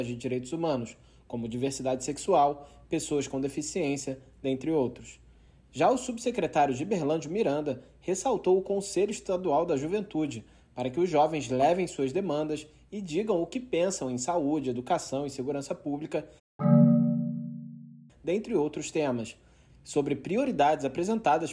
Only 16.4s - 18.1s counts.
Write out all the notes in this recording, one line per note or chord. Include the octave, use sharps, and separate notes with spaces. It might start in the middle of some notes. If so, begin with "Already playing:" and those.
D3 F3 F#3 A#3 D5